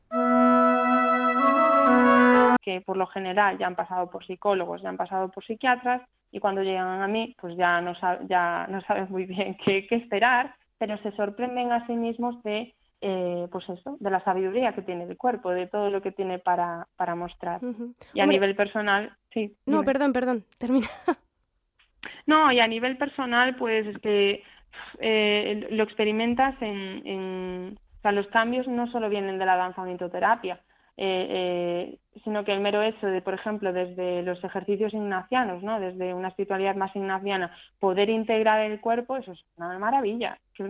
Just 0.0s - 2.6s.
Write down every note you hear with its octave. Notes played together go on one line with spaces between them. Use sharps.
B3 E5
C#4
D#4
C#4
B3
C#5
B4
A4